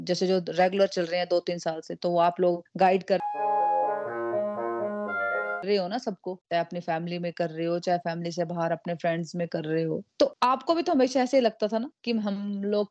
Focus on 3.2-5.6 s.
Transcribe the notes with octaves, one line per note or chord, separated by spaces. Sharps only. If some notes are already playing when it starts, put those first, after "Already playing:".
Already playing: G#5
D3 G#3
F2
D3 G#3
A#2
G#3
A#2
G#3
G2 F5
D5
F3 G#3 D#5
F5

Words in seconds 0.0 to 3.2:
जैसे जो रेगुलर चल रहे हैं दो तीन साल से तो आप लोग गाइड कर